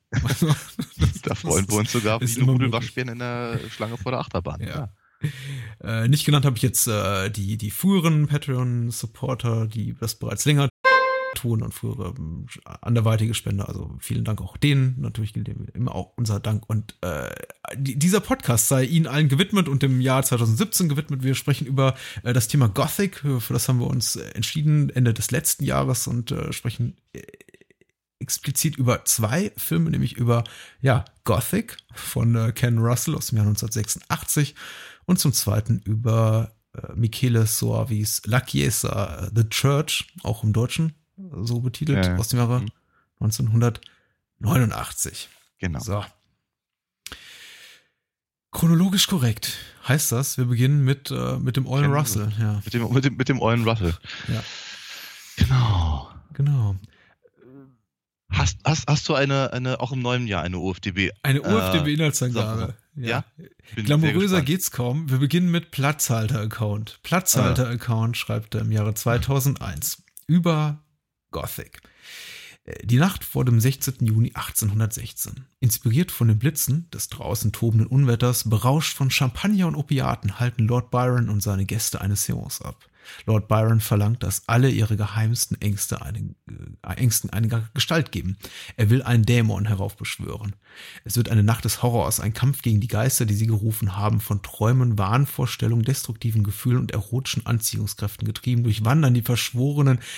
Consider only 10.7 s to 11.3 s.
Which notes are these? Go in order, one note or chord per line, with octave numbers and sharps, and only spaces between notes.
C5